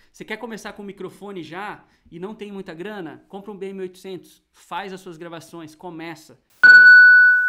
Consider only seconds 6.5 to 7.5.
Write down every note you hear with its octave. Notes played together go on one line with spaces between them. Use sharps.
F#6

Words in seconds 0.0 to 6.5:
Você quer começar com o microfone já e não tem muita grana? Compra um BM800, faz as suas gravações, começa.